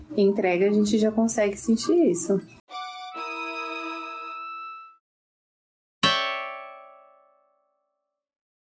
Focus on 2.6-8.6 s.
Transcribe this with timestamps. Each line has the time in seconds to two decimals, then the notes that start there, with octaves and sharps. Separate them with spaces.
2.70 F#5 D6
3.14 E4 A#4 D#6 E6
6.03 C#5 D5 E5 G5